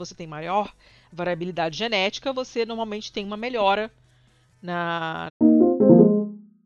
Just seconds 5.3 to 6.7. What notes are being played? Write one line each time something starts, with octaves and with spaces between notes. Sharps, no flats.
A#3 D#4
C4 F4
G#3 C4
F3 A#3
G#3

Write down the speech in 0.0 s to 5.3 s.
você tem maior variabilidade genética, você normalmente tem uma melhora na,